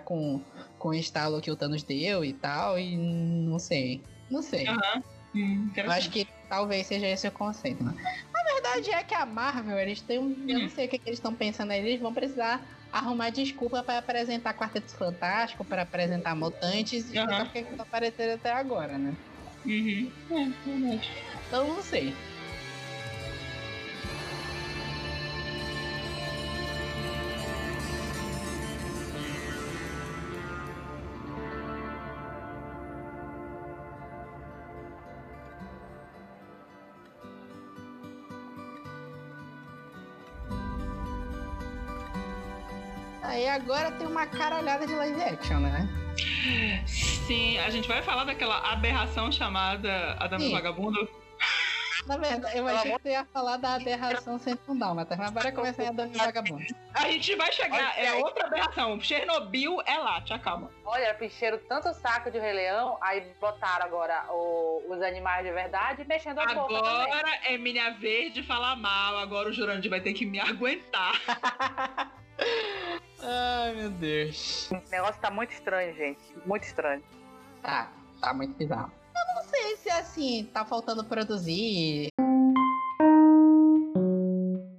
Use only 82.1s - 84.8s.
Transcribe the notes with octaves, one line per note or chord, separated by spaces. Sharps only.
C4
C6
D#4
F#3